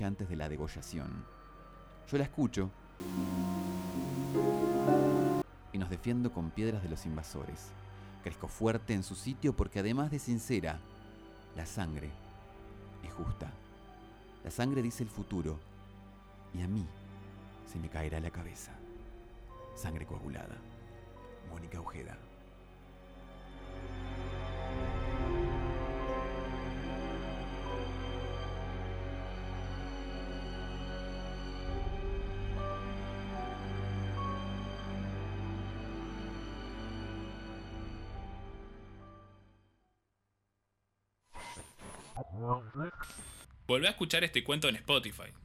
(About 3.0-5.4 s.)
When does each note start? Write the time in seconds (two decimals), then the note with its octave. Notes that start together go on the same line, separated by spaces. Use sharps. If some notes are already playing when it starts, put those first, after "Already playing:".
Already playing: F#2 F4
3.17 F#2
3.56 F3
3.95 C#3
4.34 G#3 F4 G#4
4.61 F4
4.74 C#2
4.87 D4 F#4
5.14 F3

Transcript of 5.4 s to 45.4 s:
y nos defiendo con piedras de los invasores. Crezco fuerte en su sitio porque además de sincera, la sangre es justa. La sangre dice el futuro y a mí se me caerá la cabeza. Sangre coagulada. Mónica Ojeda. Volvé a escuchar este cuento en Spotify.